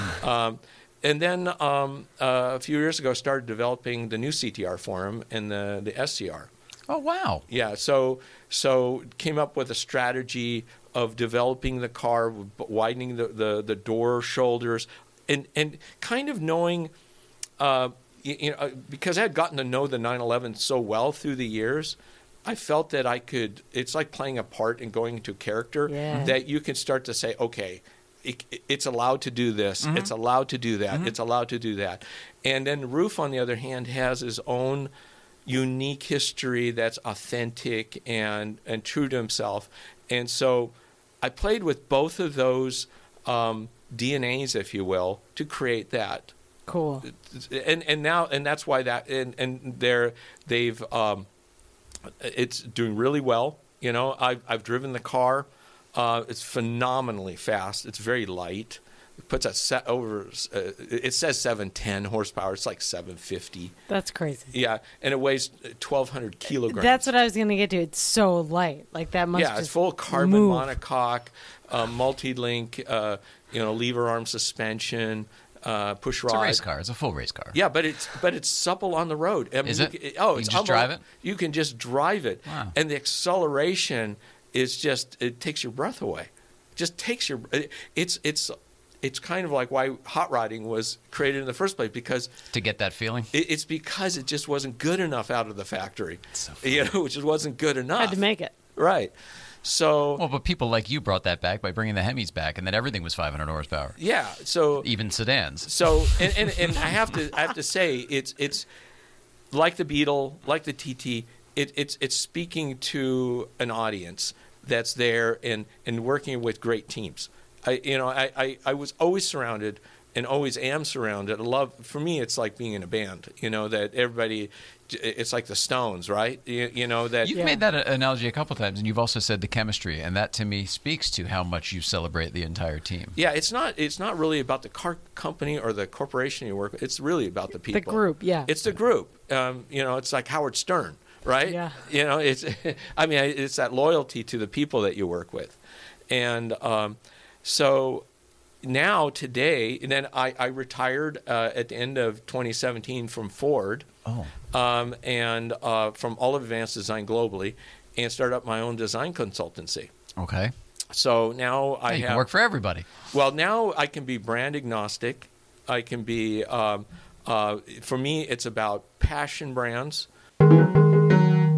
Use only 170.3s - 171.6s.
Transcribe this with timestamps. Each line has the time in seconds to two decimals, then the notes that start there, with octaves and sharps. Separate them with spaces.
170.40 D#3 G#3
170.50 E3
170.58 F#3
170.75 D#3 G#3
170.93 G#3
171.10 F#3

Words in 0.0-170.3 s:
um, and then um, uh, a few years ago started developing the new ctr for him and the, the scr Oh wow! yeah, so so came up with a strategy of developing the car, w- widening the, the, the door shoulders, and and kind of knowing, uh, you, you know, uh, because I had gotten to know the 911 so well through the years. I felt that I could. It's like playing a part and going into character Yeah. that you can start to say, okay, it, it's allowed to do this. It's allowed to do that. It's allowed to do that. And then Ruf, on the other hand, has his own unique history that's authentic and and true to himself. And so I played with both of those um, DNAs, if you will, to create that. Cool. And and now and that's why that and and they're they've um, it's doing really well. You know, I've I've driven the car. Uh, it's phenomenally fast. It's very light. It puts a set over. Uh, it says 710 horsepower. It's like 750. That's crazy. Yeah, and it weighs 1,200 kilograms. That's what I was going to get to. It's so light. Like that must yeah, just it's full carbon move. monocoque, uh, multi-link, uh, you know, lever arm suspension, uh, push It's a race car. It's a full race car. Yeah, but it's but it's supple on the road. I mean, Is it? ca- oh, You it's can just drive it? You can just drive it, Wow. and the acceleration is just it takes your breath away. Just takes your. It's it's it's kind of like why hot rodding was created in the first place because To get that feeling. it, it's because it just wasn't good enough out of the factory. so you know, which just wasn't good enough. Had to make it. right. So Well, but people like you brought that back by bringing the Hemis back, and then everything was 500 horsepower, yeah, so even sedans. So and, and, and I have to I have to say it's it's like the Beetle, like the TT. It, it's it's speaking to an audience that's there and and working with great teams. I you know I, I, I was always surrounded and always am surrounded. I love for me it's like being in a band. You know that everybody. It's like the Stones, right? You, you know that You've Yeah. made that analogy a couple times, and you've also said the chemistry, and that to me speaks to how much you celebrate the entire team. yeah, it's not it's not really about the car company or the corporation you work with. It's really about the people. The group, yeah. It's the group. Um, you know, it's like Howard Stern, right? Yeah. You know, it's. I mean, it's that loyalty to the people that you work with, and um, so now today, and then I, I retired uh, at the end of 2017 from Ford, Oh, um, and uh, from all of Advanced Design globally, and started up my own design consultancy. okay. So now I Yeah, you have can work for everybody. well, now I can be brand agnostic. I can be um, Uh, for me, it's about passion brands.